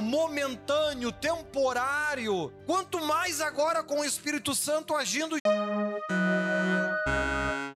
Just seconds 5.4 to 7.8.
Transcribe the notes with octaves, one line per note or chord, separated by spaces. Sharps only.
G#3 D#5
E3 F#3 F#6
C2 C#3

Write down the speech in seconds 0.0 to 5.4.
momentâneo, temporário. Quanto mais agora com o Espírito Santo agindo